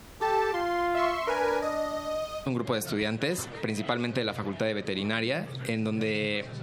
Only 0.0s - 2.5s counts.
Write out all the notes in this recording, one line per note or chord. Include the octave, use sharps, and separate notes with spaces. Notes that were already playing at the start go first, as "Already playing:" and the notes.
G4 A4 A5
F4 C6
E5 C6 C#6
D4 A#4 B4 G#5
D#5